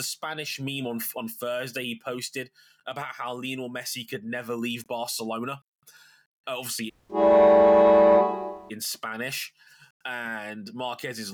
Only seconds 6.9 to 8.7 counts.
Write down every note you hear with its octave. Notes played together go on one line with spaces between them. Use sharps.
G3 A3 E4 F#4 G#4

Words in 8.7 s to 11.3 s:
in Spanish, and Marquez is